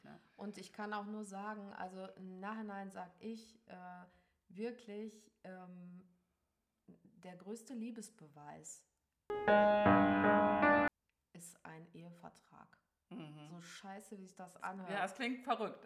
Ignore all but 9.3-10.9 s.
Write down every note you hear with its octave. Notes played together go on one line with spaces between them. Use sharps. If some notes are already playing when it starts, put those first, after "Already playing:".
Already playing: G#4
G#3
G2
G#3
D4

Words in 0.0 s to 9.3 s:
Ne? Und ich kann auch nur sagen, also im Nachhinein sage ich äh, wirklich, ähm, der größte Liebesbeweis